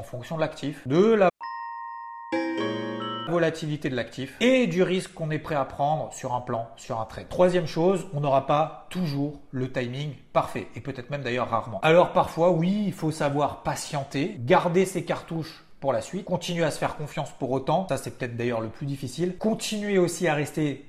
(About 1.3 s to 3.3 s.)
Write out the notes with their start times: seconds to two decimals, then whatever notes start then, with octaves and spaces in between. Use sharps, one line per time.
1.41 A#5 C6 A#6
2.32 C4 E4 G#5 G6 A#6
2.58 A#2 G#3 C#5 G7
3.00 E6 F#7